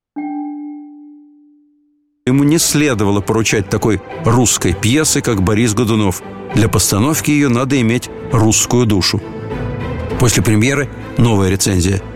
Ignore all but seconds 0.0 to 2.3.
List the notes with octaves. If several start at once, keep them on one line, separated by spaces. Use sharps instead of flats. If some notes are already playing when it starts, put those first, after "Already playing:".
D4 G5